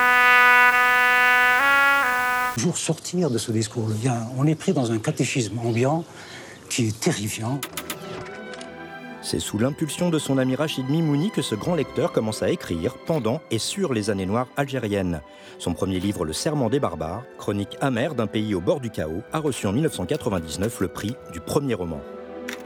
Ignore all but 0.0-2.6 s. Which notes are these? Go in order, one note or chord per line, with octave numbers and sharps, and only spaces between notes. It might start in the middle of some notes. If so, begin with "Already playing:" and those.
Already playing: B3
B3
C#4
B3